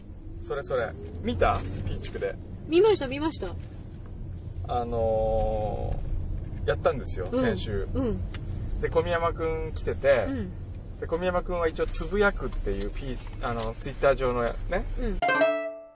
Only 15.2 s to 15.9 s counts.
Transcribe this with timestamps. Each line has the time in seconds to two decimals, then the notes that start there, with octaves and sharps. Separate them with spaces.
15.22 F5
15.28 C5
15.34 D4
15.41 E5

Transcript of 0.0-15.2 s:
それそれ。見た？ピーチクで。見ました見ました。あのー、やったんですよ、うん先週。うん。で、小宮山くん来てて、うん。で、小宮山くんは一応つぶやくっていうピー、あの、ツイッター上のね、うん。